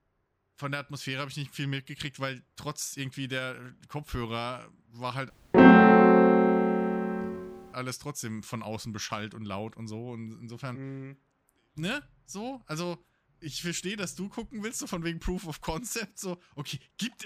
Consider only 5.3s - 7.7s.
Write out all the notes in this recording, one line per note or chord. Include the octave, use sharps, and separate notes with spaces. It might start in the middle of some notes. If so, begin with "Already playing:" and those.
F#3 A3 C4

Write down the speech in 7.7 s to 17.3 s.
alles trotzdem von außen beschallt und laut und so. Und insofern, Hm. ne? So, also ich verstehe, dass du gucken willst, so von wegen Proof of Concept, so, okay, gibt